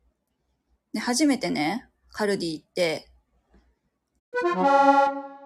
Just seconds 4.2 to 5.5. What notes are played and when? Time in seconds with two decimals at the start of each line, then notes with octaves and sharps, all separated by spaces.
4.35 B4
4.44 F4
4.53 F#3
4.62 C#4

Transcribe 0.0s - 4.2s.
で、初めてね、カルディ行って、